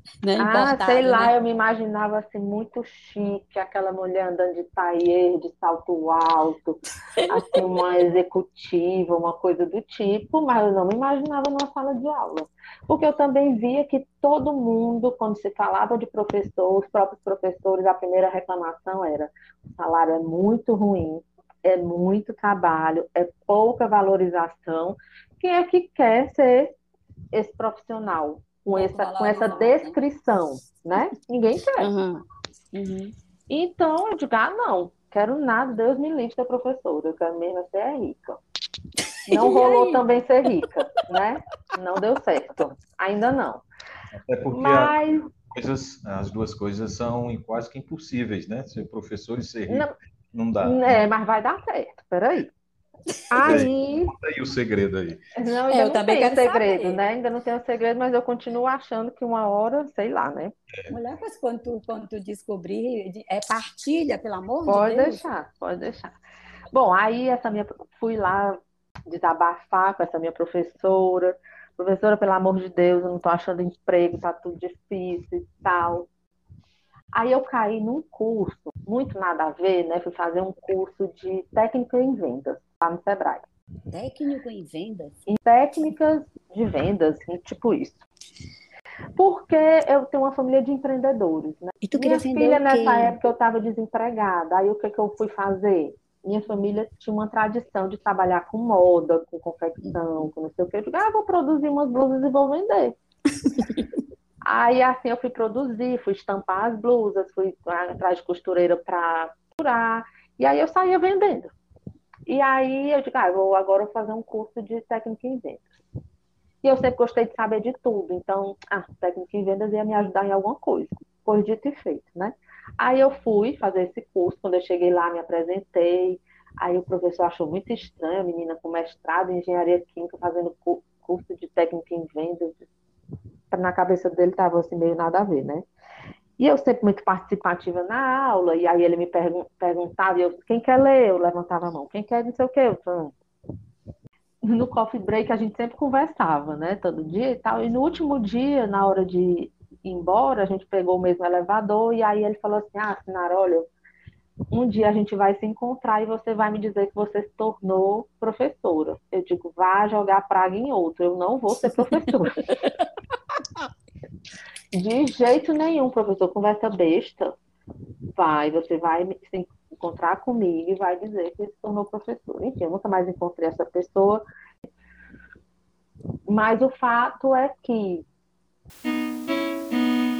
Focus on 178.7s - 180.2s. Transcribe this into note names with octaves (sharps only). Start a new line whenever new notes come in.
B3 D#4
C#4 E4
B3 D#4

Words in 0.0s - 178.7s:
Né, ah, sei lá, né? eu me imaginava assim, muito chique, aquela mulher andando de tailleur, de salto alto, assim, uma executiva, uma coisa do tipo, mas eu não me imaginava numa sala de aula. Porque eu também via que todo mundo, quando se falava de professor, os próprios professores, a primeira reclamação era: o salário é muito ruim, é muito trabalho, é pouca valorização. Quem é que quer ser esse profissional? Com essa, com essa né? descrição, né? Ninguém quer. Uhum. Uhum. Então, eu digo, ah, não, quero nada, Deus me livre da professora, eu quero mesmo ser rica. Não rolou também ser rica, né? Não deu certo, ainda não. É porque Mas... coisas, as duas coisas são quase que impossíveis, né? Ser professor e ser rico, não, não dá. É, mas vai dar certo, peraí. Aí. Conta aí o segredo aí. Não, é, eu não também tenho segredo, saber. né? Ainda não tenho segredo, mas eu continuo achando que uma hora, sei lá, né? É. Mulher, mas quando tu, quando tu descobrir, é partilha, pelo amor pode de Deus. Pode deixar, pode deixar. Bom, aí essa minha fui lá desabafar com essa minha professora. Professora, pelo amor de Deus, eu não estou achando emprego, tá tudo difícil e tal. Aí eu caí num curso, muito nada a ver, né? Fui fazer um curso de técnica em vendas no Sebrae. Técnico em vendas? Em técnicas de vendas, tipo isso. Porque eu tenho uma família de empreendedores, né? E tu Minha filha, nessa época, eu estava desempregada. Aí o que, que eu fui fazer? Minha família tinha uma tradição de trabalhar com moda, com confecção, com não sei o que. Eu digo, ah, vou produzir umas blusas e vou vender. Aí assim eu fui produzir, fui estampar as blusas, fui atrás de costureira para curar, e aí eu saía vendendo. E aí eu digo, ah, vou agora fazer um curso de técnica em vendas. E eu sempre gostei de saber de tudo, então, ah, técnica em vendas ia me ajudar em alguma coisa. Foi dito e feito, né? Aí eu fui fazer esse curso, quando eu cheguei lá, me apresentei, aí o professor achou muito estranho, a menina com mestrado em engenharia química fazendo curso de técnica em vendas na cabeça dele estava assim meio nada a ver, né? E eu sempre muito participativa na aula, e aí ele me pergun perguntava, e eu, quem quer ler? Eu levantava a mão, quem quer não sei o quê? Eu, falei, no coffee break a gente sempre conversava, né, todo dia e tal, e no último dia, na hora de ir embora, a gente pegou o mesmo elevador, e aí ele falou assim, ah, Sinara, olha, um dia a gente vai se encontrar e você vai me dizer que você se tornou professora. Eu digo, vá jogar praga em outro, eu não vou ser professora. De jeito nenhum, professor, conversa besta. Vai, você vai se encontrar comigo e vai dizer que se tornou professor. Enfim, eu nunca mais encontrei essa pessoa. Mas o fato é que